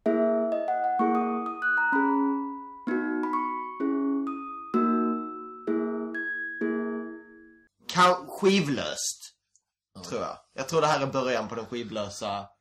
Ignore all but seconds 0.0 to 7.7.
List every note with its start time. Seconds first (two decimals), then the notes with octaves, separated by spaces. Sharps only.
0.06 A#3 E4 G#4 E5
0.52 D#5
0.68 F#5
0.84 F#5
0.99 A#3 E4 G#4 C#6
1.15 D#6
1.46 D#6
1.62 F#6
1.77 A#5
1.92 C#4 G#4 B5
2.87 B3 D#4 F#4
3.23 B5
3.33 C#6
3.80 C#4 E4 G#4
4.27 D#6
4.74 A#3 D#4 F#4 E6
5.67 A#3 E4 G#4
6.15 G#6
6.61 A#3 E4 G#4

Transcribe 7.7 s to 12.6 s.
Kan, skivlöst. Tror jag. Jag tror det här är början på den skivlösa.